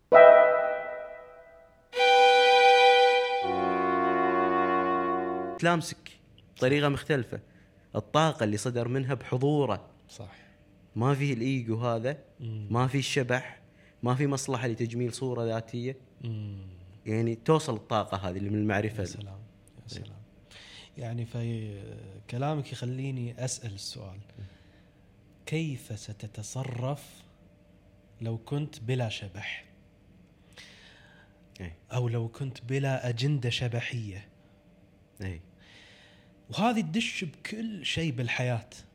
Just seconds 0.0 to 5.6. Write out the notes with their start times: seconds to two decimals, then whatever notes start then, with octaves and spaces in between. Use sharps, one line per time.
0.12 B4 D#5 E5 G5
1.95 B4 G5
3.44 F#2 F4 F#4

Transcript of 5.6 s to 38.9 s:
تلامسك بطريقة مختلفة. الطاقة اللي صدر منها بحضوره. صح. ما في الإيجو هذا مم. ما في الشبح ما في مصلحة لتجميل صورة ذاتية. مم. يعني توصل الطاقة هذه اللي من المعرفة. يا سلام يا سلام. يعني في كلامك يخليني أسأل السؤال. كيف ستتصرف لو كنت بلا شبح؟ اي أو لو كنت بلا أجندة شبحية. اي وهذه تدش بكل شيء بالحياة